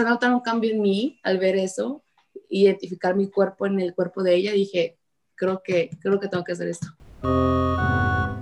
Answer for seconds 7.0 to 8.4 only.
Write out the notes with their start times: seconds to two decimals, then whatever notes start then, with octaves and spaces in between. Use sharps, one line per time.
7.24 F2 C3 D#5 C#6
7.78 A1 G#2 C3 B3 F#5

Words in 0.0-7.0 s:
notar un cambio en mí al ver eso, identificar mi cuerpo en el cuerpo de ella, dije, creo que, creo que tengo que hacer esto.